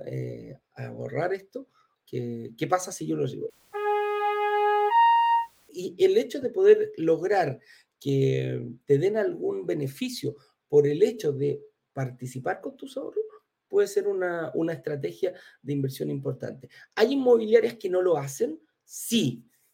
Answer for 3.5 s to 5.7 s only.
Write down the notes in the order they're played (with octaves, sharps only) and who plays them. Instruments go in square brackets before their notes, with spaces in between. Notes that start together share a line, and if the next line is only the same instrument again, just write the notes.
[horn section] G#4
A#5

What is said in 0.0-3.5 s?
eh, ahorrar esto, que, ¿qué pasa si yo lo digo?